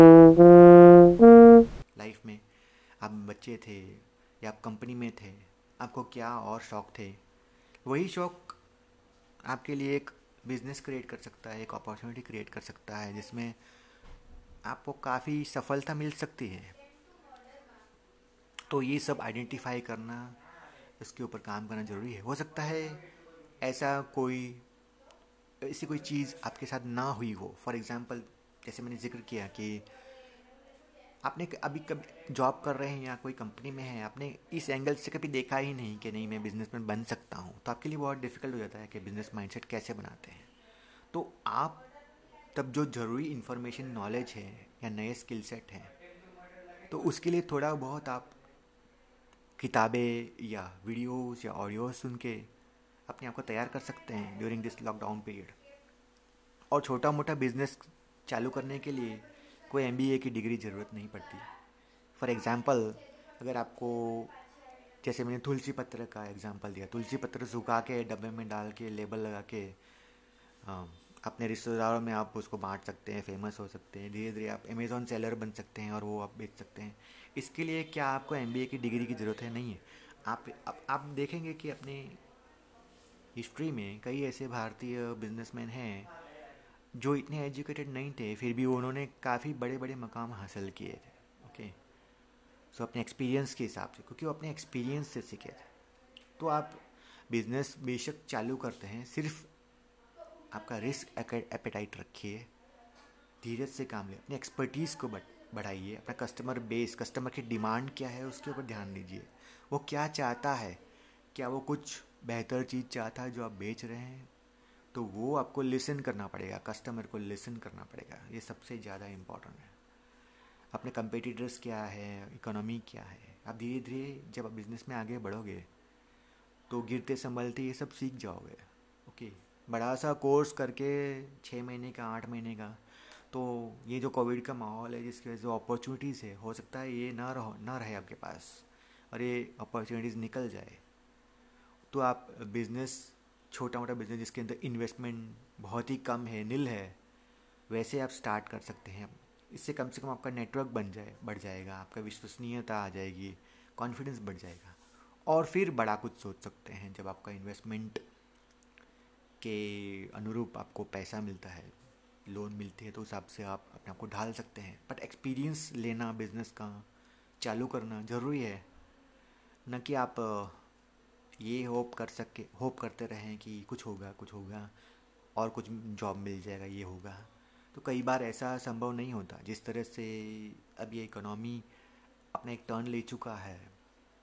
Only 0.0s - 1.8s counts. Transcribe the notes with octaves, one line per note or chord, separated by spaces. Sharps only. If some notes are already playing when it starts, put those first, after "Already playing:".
Already playing: E3
F3
A#3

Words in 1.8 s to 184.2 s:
लाइफ में। आप बच्चे थे या आप कंपनी में थे, आपको क्या और शौक़ थे? वही शौक़ आपके लिए एक बिज़नेस क्रिएट कर सकता है, एक अपॉर्चुनिटी क्रिएट कर सकता है, जिसमें आपको काफ़ी सफलता मिल सकती है। तो ये सब आइडेंटिफाई करना, इसके ऊपर काम करना ज़रूरी है। हो सकता है ऐसा कोई, ऐसी कोई चीज़ आपके साथ ना हुई हो। फॉर एग्ज़ाम्पल जैसे मैंने ज़िक्र किया कि आपने अभी कभी जॉब कर रहे हैं या कोई कंपनी में है? आपने इस एंगल से कभी देखा ही नहीं कि नहीं, मैं बिजनेसमैन बन सकता हूँ। तो आपके लिए बहुत डिफ़िकल्ट हो जाता है कि बिज़नेस माइंडसेट कैसे बनाते हैं। तो आप, तब जो ज़रूरी इन्फॉर्मेशन नॉलेज है या नए स्किल सेट हैं तो उसके लिए थोड़ा बहुत आप किताबें या वीडियोस या ऑडियो सुन के अपने आप को तैयार कर सकते हैं ड्यूरिंग दिस लॉकडाउन पीरियड और छोटा मोटा बिज़नेस चालू करने के लिए कोई MBA की डिग्री ज़रूरत नहीं पड़ती। फॉर एग्ज़ाम्पल अगर आपको जैसे मैंने तुलसी पत्र का एग्ज़ाम्पल दिया तुलसी पत्र सुखा के डब्बे में डाल के लेबल लगा के अपने रिश्तेदारों में आप उसको बांट सकते हैं फ़ेमस हो सकते हैं धीरे धीरे आप अमेज़ॉन सेलर बन सकते हैं और वो आप बेच सकते हैं। इसके लिए क्या आपको एमबीए की डिग्री की ज़रूरत है? नहीं है। आप आप, आप देखेंगे कि अपने हिस्ट्री में कई ऐसे भारतीय बिजनेसमैन हैं जो इतने एजुकेटेड नहीं थे, फिर भी उन्होंने काफ़ी बड़े बड़े मकाम हासिल किए थे ओके सो अपने एक्सपीरियंस के हिसाब से, क्योंकि वो अपने एक्सपीरियंस से सीखे थे। तो आप बिज़नेस बेशक चालू करते हैं, सिर्फ़ आपका रिस्क एपेटाइट रखिए धीरज से काम ले, अपनी एक्सपर्टीज़ को बढ़ाइए, अपना कस्टमर बेस कस्टमर की डिमांड क्या है, उसके ऊपर ध्यान दीजिए। वो क्या चाहता है? क्या वो कुछ बेहतर चीज़ चाहता है जो आप बेच रहे हैं? तो वो आपको लिसन करना पड़ेगा कस्टमर को लिसन करना पड़ेगा। ये सबसे ज़्यादा इम्पोर्टेंट है। अपने कंपेटिटर्स क्या है इकोनॉमी क्या है? आप धीरे धीरे जब आप बिज़नेस में आगे बढ़ोगे तो गिरते संभलते ये सब सीख जाओगे। ओके बड़ा सा कोर्स करके छः महीने का, आठ महीने का तो ये जो कोविड का माहौल है, जिसकी वजह से अपॉर्चुनिटीज़ है, हो सकता है ये ना रहो, ना रहे आपके पास, और ये अपॉर्चुनिटीज़ निकल जाए। तो आप बिज़नेस छोटा मोटा बिज़नेस जिसके अंदर इन्वेस्टमेंट बहुत ही कम है नील है, वैसे आप स्टार्ट कर सकते हैं। इससे कम से कम आपका नेटवर्क बन जाए, बढ़ जाएगा, आपका विश्वसनीयता आ जाएगी कॉन्फिडेंस बढ़ जाएगा। और फिर बड़ा कुछ सोच सकते हैं, जब आपका इन्वेस्टमेंट के अनुरूप आपको पैसा मिलता है लोन मिलती है तो उस हिसाब से आप अपने आप को ढाल सकते हैं। बट एक्सपीरियंस लेना बिज़नेस का चालू करना ज़रूरी है। न कि आप ये होप कर सके, होप करते रहें कि कुछ होगा कुछ होगा और कुछ जॉब मिल जाएगा, ये होगा। तो कई बार ऐसा संभव नहीं होता। जिस तरह से अब ये इकोनॉमी अपना एक टर्न ले चुका है,